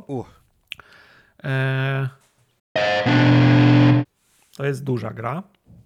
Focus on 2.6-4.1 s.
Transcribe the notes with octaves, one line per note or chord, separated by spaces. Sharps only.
C5 D#5
B2 D4